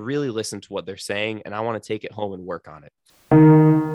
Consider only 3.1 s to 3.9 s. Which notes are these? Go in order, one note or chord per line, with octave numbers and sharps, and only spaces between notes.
D#3